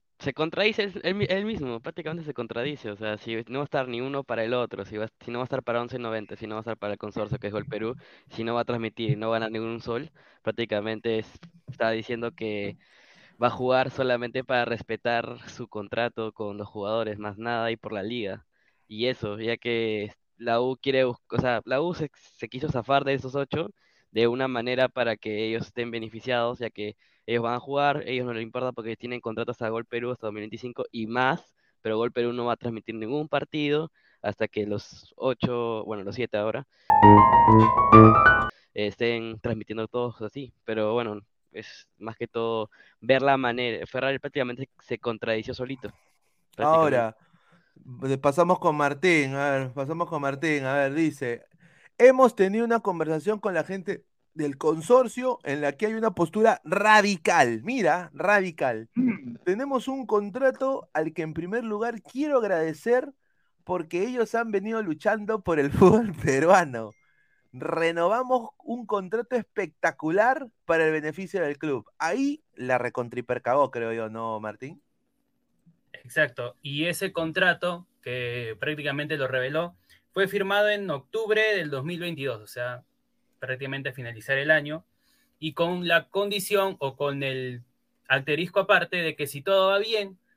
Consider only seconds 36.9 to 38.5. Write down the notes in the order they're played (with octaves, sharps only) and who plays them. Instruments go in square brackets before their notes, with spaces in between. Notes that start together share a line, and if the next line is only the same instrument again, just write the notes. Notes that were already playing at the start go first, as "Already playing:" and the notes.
Already playing: [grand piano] G#5 A5
[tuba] G#2 [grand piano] A#5
[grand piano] C6
A#5
[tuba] A2 [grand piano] B5
[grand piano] C6
C#6
[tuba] A2 [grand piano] D6
[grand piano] D#6
E6
F#6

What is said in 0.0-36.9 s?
se contradice él, él mi- él mismo, prácticamente se contradice, o sea, si no va a estar ni uno para el otro, si, no va a estar para 11.90, si no va a estar para el consorcio que es Gol Perú, si no va a transmitir no va a ganar ningún sol, prácticamente es- está diciendo que va a jugar solamente para respetar su contrato con los jugadores, más nada, y por la liga. Y eso, ya que la U quiere, o sea, la U se, quiso zafar de esos ocho de una manera para que ellos estén beneficiados, ya que ellos van a jugar, ellos no les importa porque tienen contratos hasta Gol Perú hasta 2025 y más, pero Gol Perú no va a transmitir ningún partido hasta que los ocho, bueno, los siete ahora,